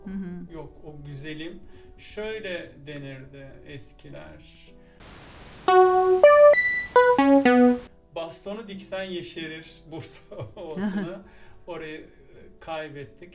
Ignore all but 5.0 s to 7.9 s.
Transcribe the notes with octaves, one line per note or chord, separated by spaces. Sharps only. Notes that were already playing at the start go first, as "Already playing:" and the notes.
F#4
D5
B6
B4
C#4
B3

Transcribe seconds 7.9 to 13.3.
Bastonu diksen yeşerir Bursa Ovası'na. Orayı e, kaybettik.